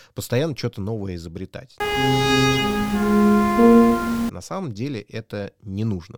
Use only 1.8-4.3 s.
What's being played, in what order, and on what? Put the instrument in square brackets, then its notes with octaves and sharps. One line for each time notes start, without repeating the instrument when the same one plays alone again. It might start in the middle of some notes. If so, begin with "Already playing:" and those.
Already playing: [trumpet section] G#4
[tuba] C3
C3
G#3
[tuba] G#3 [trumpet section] F4
[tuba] A#3
A#3